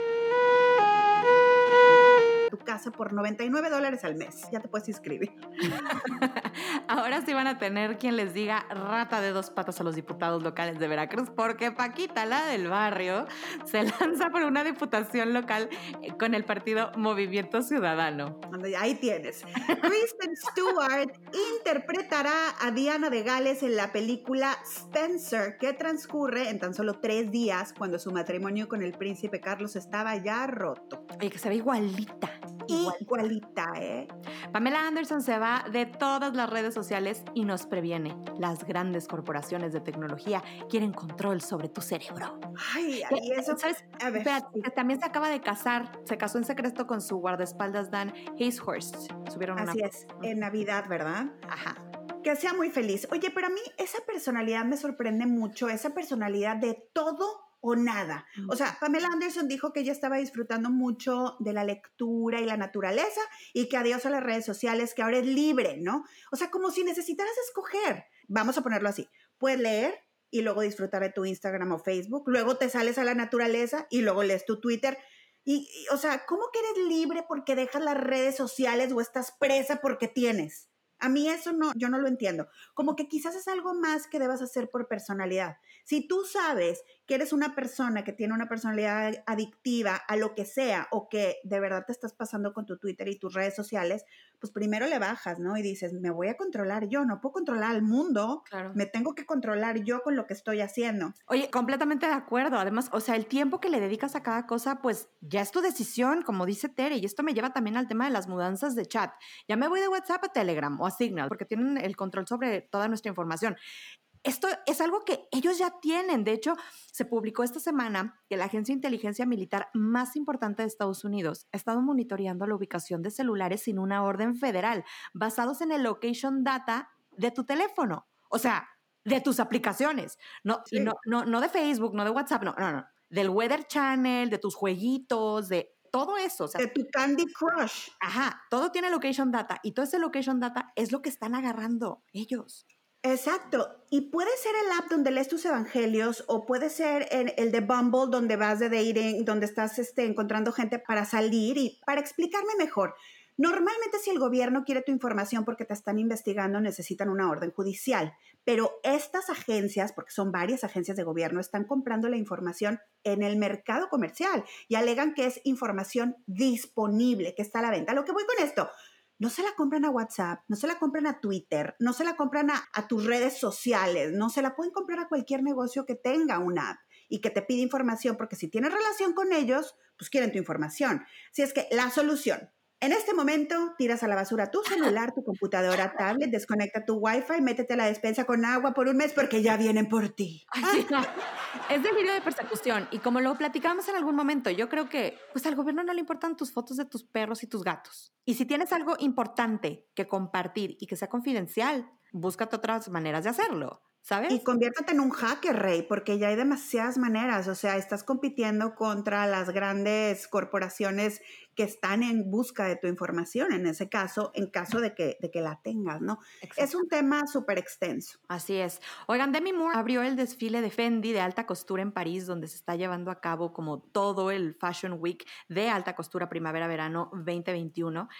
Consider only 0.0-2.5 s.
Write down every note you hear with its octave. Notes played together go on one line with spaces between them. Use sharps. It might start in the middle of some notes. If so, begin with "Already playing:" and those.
Already playing: A#4
B4
G#4
B4
B4
A#4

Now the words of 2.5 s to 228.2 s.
tu casa por 99 dólares al mes. Ya te puedes inscribir. Ahora sí van a tener quien les diga rata de dos patas a los diputados locales de Veracruz, porque Paquita, la del barrio, se lanza por una diputación local eh, con el partido Movimiento Ciudadano. Ahí tienes. Kristen Stewart interpretará a Diana de Gales en la película Spencer, que transcurre en tan solo tres días cuando su matrimonio con el príncipe Carlos estaba ya roto. Y que se ve igualita. Igualita, ¿eh? Pamela Anderson se va de todas las redes sociales y nos previene. Las grandes corporaciones de tecnología quieren control sobre tu cerebro. Ay, ay eso. ¿Sabes? A ver, también se acaba de casar, se casó en secreto con su guardaespaldas Dan Hayeshorst. Subieron Así es, en Navidad, ¿verdad? Ajá. Que sea muy feliz. Oye, pero a mí esa personalidad me sorprende mucho, esa personalidad de todo o nada. O sea, Pamela Anderson dijo que ella estaba disfrutando mucho de la lectura y la naturaleza y que adiós a las redes sociales, que ahora es libre, ¿no? O sea, como si necesitaras escoger. Vamos a ponerlo así. Puedes leer y luego disfrutar de tu Instagram o Facebook, luego te sales a la naturaleza y luego lees tu Twitter. Y, o sea, ¿cómo que eres libre porque dejas las redes sociales o estás presa porque tienes? A mí eso no, yo no lo entiendo. Como que quizás es algo más que debas hacer por personalidad. Si tú sabes que eres una persona que tiene una personalidad adictiva a lo que sea o que de verdad te estás pasando con tu Twitter y tus redes sociales, pues primero le bajas, ¿no? Y dices, me voy a controlar yo, no puedo controlar al mundo, claro. me tengo que controlar yo con lo que estoy haciendo. Oye, completamente de acuerdo. Además, o sea, el tiempo que le dedicas a cada cosa, pues ya es tu decisión, como dice Tere, y esto me lleva también al tema de las mudanzas de chat. Ya me voy de WhatsApp a Telegram o a Signal, porque tienen el control sobre toda nuestra información. Esto es algo que ellos ya tienen. De hecho, se publicó esta semana que la agencia de inteligencia militar más importante de Estados Unidos ha estado monitoreando la ubicación de celulares sin una orden federal, basados en el location data de tu teléfono. O sea, de tus aplicaciones. No, no, no, no de Facebook, no de WhatsApp, no, no, no. Del Weather Channel, de tus jueguitos, de todo eso. O sea, de tu Candy Crush. Ajá, todo tiene location data y todo ese location data es lo que están agarrando ellos. Exacto. Y puede ser el app donde lees tus evangelios o puede ser el, el, de Bumble donde vas de dating, donde estás este, encontrando gente para salir y para explicarme mejor. Normalmente si el gobierno quiere tu información porque te están investigando necesitan una orden judicial, pero estas agencias, porque son varias agencias de gobierno, están comprando la información en el mercado comercial y alegan que es información disponible, que está a la venta. Lo que voy con esto, no se la compran a WhatsApp, no se la compran a Twitter, no se la compran a, tus redes sociales, no se la pueden comprar a cualquier negocio que tenga una app y que te pide información, porque si tienes relación con ellos, pues quieren tu información. Si es que la solución, en este momento, tiras a la basura tu celular, tu computadora, tablet, desconecta tu wifi, métete a la despensa con agua por un mes porque ya vienen por ti. Ay, sí. Es delirio de persecución y como lo platicamos en algún momento, yo creo que pues al gobierno no le importan tus fotos de tus perros y tus gatos. Y si tienes algo importante que compartir y que sea confidencial, búscate otras maneras de hacerlo. ¿Sabes? Y conviértate en un hacker, Rey, porque ya hay demasiadas maneras. O sea, estás compitiendo contra las grandes corporaciones que están en busca de tu información, en ese caso, en caso de que, de que la tengas, ¿no? Exacto. Es un tema súper extenso. Así es. Oigan, Demi Moore abrió el desfile de Fendi de alta costura en París, donde se está llevando a cabo como todo el Fashion Week de alta costura primavera-verano 2021.